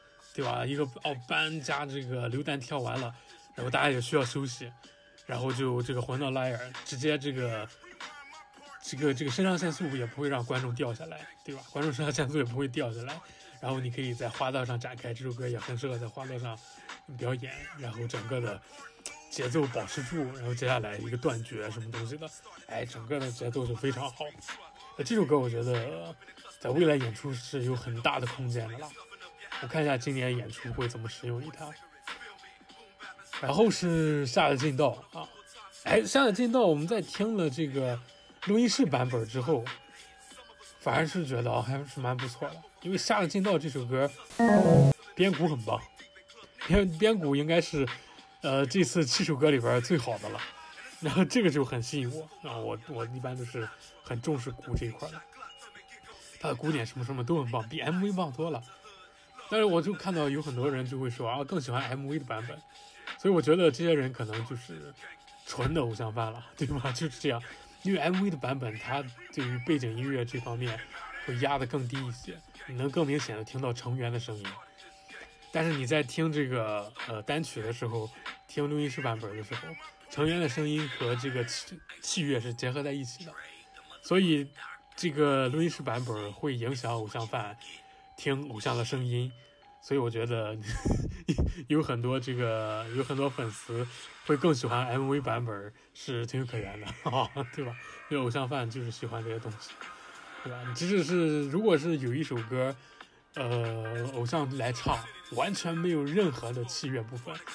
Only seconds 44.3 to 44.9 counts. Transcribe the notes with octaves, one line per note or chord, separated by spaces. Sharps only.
A#3
G#3
F#3
E3
C#3